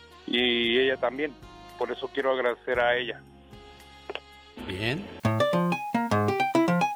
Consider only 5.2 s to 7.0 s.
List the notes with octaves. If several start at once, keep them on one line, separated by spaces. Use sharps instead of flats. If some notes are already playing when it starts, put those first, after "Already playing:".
A2
D5
F3
G#5
A#3
G#2
G4
G5
E4
F3
G#5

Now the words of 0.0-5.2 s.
y ella también. Por eso quiero agradecer a ella. Bien,